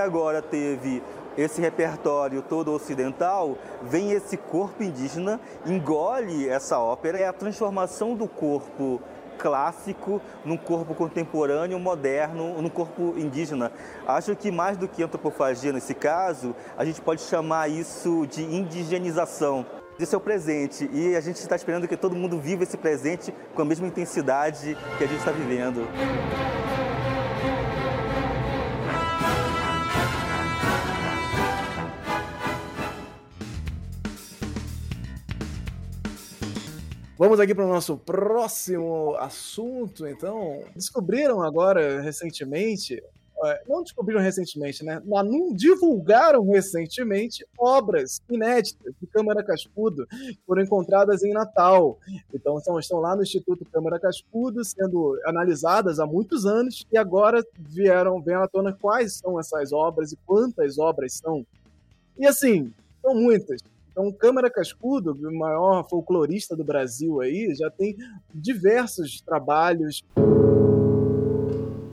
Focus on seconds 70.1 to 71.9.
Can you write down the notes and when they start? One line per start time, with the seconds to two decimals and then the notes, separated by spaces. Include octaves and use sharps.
70.16 F2 A2 D3 G#3 A3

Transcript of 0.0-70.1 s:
agora teve esse repertório todo ocidental, vem esse corpo indígena, engole essa ópera, é a transformação do corpo clássico num corpo contemporâneo, moderno, num corpo indígena. Acho que mais do que antropofagia nesse caso, a gente pode chamar isso de indigenização. Esse é o presente e a gente está esperando que todo mundo viva esse presente com a mesma intensidade que a gente está vivendo. Vamos aqui para o nosso próximo assunto, então. Descobriram agora, recentemente, é, não descobriram recentemente, né? Não divulgaram recentemente obras inéditas de Câmara Cascudo que foram encontradas em Natal. Então estão, estão lá no Instituto Câmara Cascudo sendo analisadas há muitos anos e agora vieram, vem à tona quais são essas obras e quantas obras são. E assim, são muitas. Então, Câmara Cascudo, o maior folclorista do Brasil aí, já tem diversos trabalhos,